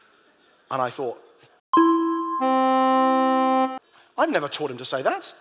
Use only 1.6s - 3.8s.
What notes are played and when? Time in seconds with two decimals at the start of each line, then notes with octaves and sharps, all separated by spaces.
1.73 E4 C6
2.41 C4